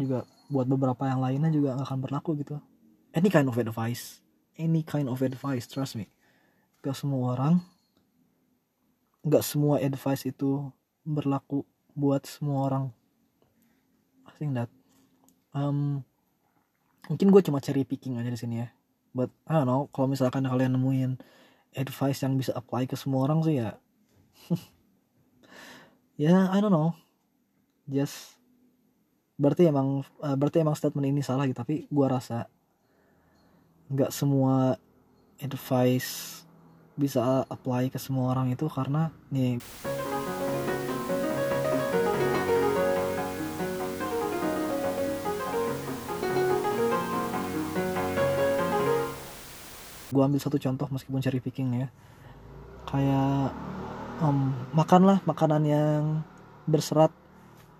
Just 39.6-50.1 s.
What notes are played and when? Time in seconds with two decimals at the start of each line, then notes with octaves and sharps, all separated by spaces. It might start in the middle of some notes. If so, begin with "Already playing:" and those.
39.84 C#2 C#5
39.98 C5
40.05 C#3
40.12 G#4
40.27 F#3
40.40 C#4
40.47 C#2
40.54 F4
40.67 C#2 F#4
40.88 C3 C4
41.09 F#3 C#4
41.23 D#4
41.30 C#2
41.37 C#5
41.51 C#2 C#5
41.64 D#5
41.72 C3
41.79 C#5
41.92 F#3 A#4
42.06 G#4
42.13 C#2
42.20 F#4
42.34 F#2 F#4
42.48 A#4
42.55 C#3
42.62 G#4
42.76 F#3 C#5
42.96 F#2
43.17 F#2
43.38 D#3
43.59 F#3
43.80 F#2
44.00 G#2 C5
44.11 A#4
44.21 D#3 G#4
44.32 F4
44.42 F#3 D#4
44.56 D#4
44.63 G#2
44.70 C#4
44.84 F#2 C#4
44.97 C#4
45.05 D#3
45.25 F#3 G#4
45.39 C5
45.46 F#2
45.53 A#4
45.67 C#2
45.88 C3
46.08 F3 G#4
46.23 F#4
46.30 C#2
46.36 F#4
46.50 C2 G#4
46.64 G#4
46.71 A#2
46.78 A#4
46.91 F3 C5
47.12 C2
47.33 F#2
47.54 D#3
47.75 F#3
47.96 F#2
48.17 C#2 C#5
48.37 C#3 C#5
48.58 F3 C5
48.72 G#4
48.79 C#2
48.86 A#4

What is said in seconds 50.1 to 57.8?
gua ambil satu contoh meskipun cherry picking ya. Kayak um, makanlah makanan yang berserat.